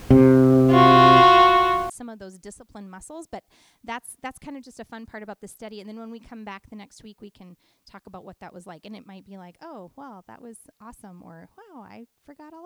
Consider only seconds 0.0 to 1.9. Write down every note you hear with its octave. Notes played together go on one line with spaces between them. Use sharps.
C3
F4 F#4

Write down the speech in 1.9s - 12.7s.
some of those discipline muscles. But that's, that's kind of just a fun part about the study. And then when we come back the next week, we can talk about what that was like. And it might be like, oh, well, that was awesome, or wow, I forgot all